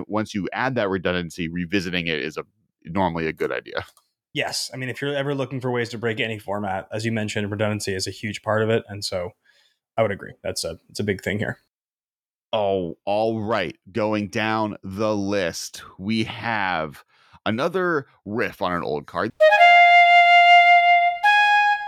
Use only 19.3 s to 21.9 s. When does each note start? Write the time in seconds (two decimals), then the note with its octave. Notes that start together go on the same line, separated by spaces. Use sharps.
19.40 D#5
19.50 G#5
19.59 F5
21.23 G#5